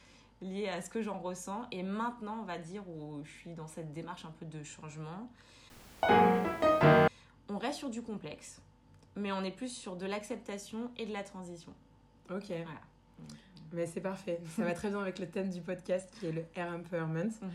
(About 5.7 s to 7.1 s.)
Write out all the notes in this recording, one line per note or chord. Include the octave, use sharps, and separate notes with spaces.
F#5
G#2 F#3 A#3 G#4 G#5
E4 E5
D#4 D#5
F#2 D#3 A#3 D#4 E4 E5